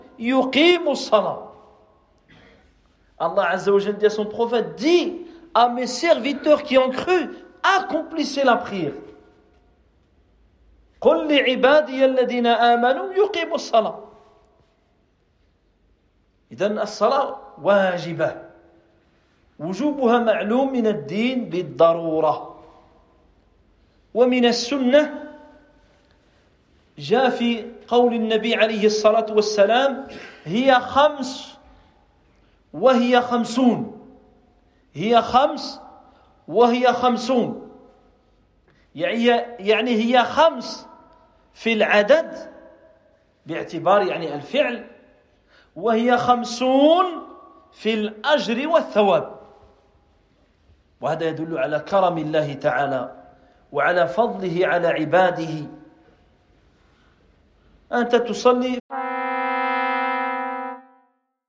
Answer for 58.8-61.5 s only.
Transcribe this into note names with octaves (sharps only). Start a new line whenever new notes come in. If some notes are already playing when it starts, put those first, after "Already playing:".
B3 C4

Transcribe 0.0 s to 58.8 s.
يقيموا الصلاة. Allah Azza wa dit à son prophète dit à mes serviteurs qui ont cru accomplissez la prière. قل لعبادي الذين آمنوا يقيموا الصلاة. إذن الصلاة واجبة. وجوبها معلوم من الدين بالضرورة. ومن السنة جاء في قول النبي عليه الصلاة والسلام هي خمس وهي خمسون. هي خمس وهي خمسون. يعني يعني هي خمس في العدد باعتبار يعني الفعل وهي خمسون في الأجر والثواب. وهذا يدل على كرم الله تعالى. وعلى فضله على عباده أنت تصلي